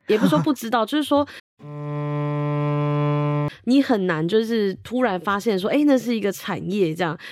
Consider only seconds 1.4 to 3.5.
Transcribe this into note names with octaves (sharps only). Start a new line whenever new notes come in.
D3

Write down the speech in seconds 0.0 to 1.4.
也不是说 不知道，就是说